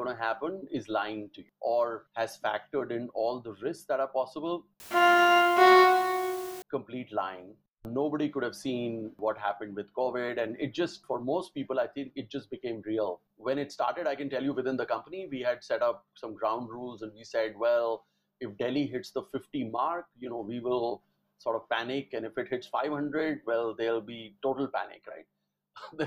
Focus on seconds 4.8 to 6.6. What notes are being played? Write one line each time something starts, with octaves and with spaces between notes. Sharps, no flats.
F4
F#4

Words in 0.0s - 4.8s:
going to happen is lying to you or has factored in all the risks that are possible